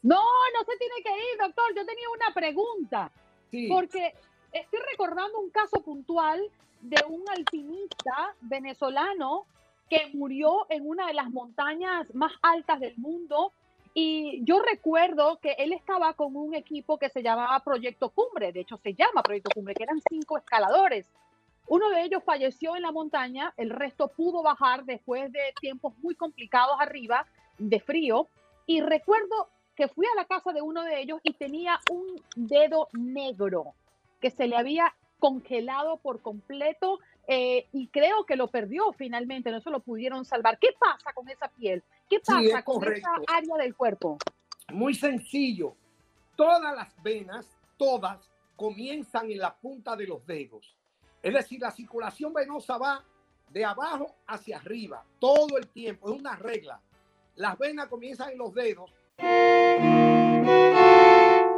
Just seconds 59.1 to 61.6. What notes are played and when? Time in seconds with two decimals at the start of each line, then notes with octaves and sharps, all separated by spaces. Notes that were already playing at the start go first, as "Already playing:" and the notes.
59.21 F4 A#4
59.79 D#3 A#3 F4
60.44 F#4 B4
60.74 F4 F#4 A4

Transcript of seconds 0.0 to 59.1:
No, no se tiene que ir, doctor. Yo tenía una pregunta. Sí. Porque estoy recordando un caso puntual de un alpinista venezolano que murió en una de las montañas más altas del mundo y yo recuerdo que él estaba con un equipo que se llamaba Proyecto Cumbre, de hecho se llama Proyecto Cumbre, que eran cinco escaladores. Uno de ellos falleció en la montaña, el resto pudo bajar después de tiempos muy complicados arriba, de frío. Y recuerdo que fui a la casa de uno de ellos y tenía un dedo negro que se le había congelado por completo eh, y creo que lo perdió finalmente, no se lo pudieron salvar. ¿Qué pasa con esa piel? ¿Qué pasa con esa área del cuerpo? Muy sencillo. Todas las venas, todas, comienzan en la punta de los dedos. Es decir, la circulación venosa va de abajo hacia arriba todo el tiempo. Es una regla. Las venas comienzan en los dedos,